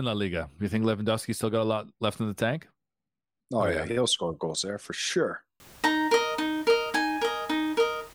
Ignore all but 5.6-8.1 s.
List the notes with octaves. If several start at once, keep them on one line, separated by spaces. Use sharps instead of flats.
D#4 A#5
A#4 D#5
D#4
A#4 D#5
D#4 G#5
A#4 D#5
D#4
A#4 D#5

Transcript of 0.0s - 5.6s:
in La Liga? Do you think Lewandowski still got a lot left in the tank? Oh, Oh, yeah. yeah. He'll score goals there for sure.